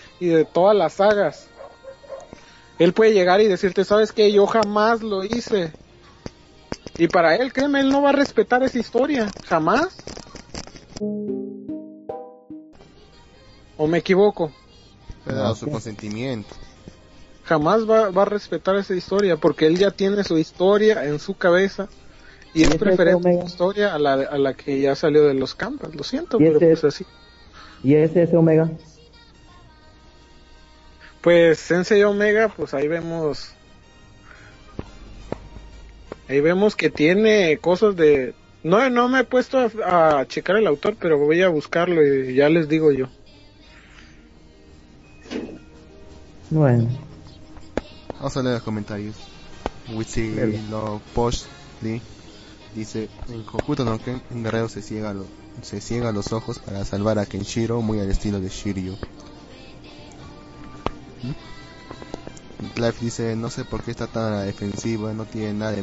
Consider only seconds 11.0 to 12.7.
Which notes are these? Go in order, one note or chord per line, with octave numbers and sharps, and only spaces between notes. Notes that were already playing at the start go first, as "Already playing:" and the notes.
Already playing: G#3
C4 G4
D#4
B4 D#5 G5
D#4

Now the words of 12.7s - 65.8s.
¿O me equivoco? Le ha dado su consentimiento. Jamás va, va a respetar esa historia, porque él ya tiene su historia en su cabeza. Y es preferente su historia a la, a la que ya salió de los campos. Lo siento, ¿Y pero ese pues es- así. ¿Y ese ese Omega? Pues Sensei Omega, pues ahí vemos. Ahí vemos que tiene cosas de. No, no me he puesto a, a checar el autor, pero voy a buscarlo y ya les digo yo. Bueno, Vamos a leer los comentarios. Witsi lo Posh Lee dice: En Hokuto no Ken, un guerrero se ciega, lo- se ciega los ojos para salvar a Kenshiro, muy al estilo de Shiryu. ¿Mm? Clive dice: No sé por qué está tan a la defensiva, no tiene nada de